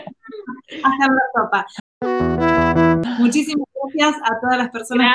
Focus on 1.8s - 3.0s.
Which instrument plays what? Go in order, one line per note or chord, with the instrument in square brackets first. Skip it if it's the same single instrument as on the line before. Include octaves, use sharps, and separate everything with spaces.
[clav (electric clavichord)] B3 [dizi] F#4 A4
[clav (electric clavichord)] E2
[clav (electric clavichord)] B3 [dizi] E4
[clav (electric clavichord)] E2
[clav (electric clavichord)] E3 [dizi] E4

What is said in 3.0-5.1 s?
Muchísimas gracias a todas las personas.